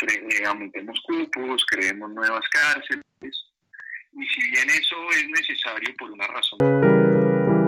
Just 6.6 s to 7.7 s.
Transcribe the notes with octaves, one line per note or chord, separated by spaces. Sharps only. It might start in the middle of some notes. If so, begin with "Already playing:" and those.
Already playing: C#3 B4
E3 G3 A#4
C#3
E3 G3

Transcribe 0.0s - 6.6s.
eh, aumentemos cupos, creemos nuevas cárceles. Y si bien eso es necesario por una razón